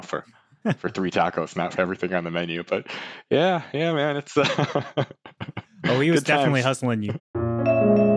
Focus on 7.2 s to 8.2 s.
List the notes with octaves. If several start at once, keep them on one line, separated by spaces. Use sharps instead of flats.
A#2
C#4
E5
G#3
E5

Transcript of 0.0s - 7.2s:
for for three tacos, not for everything on the menu. But yeah, yeah, man, it's. Uh, oh, he was definitely times. hustling you.